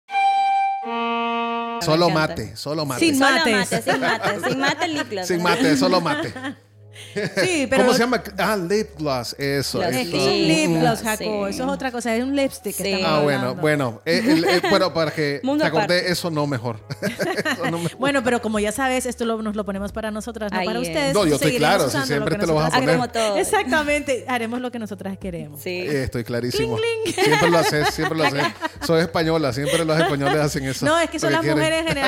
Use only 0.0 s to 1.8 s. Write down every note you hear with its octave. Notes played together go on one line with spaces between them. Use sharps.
G5
A#3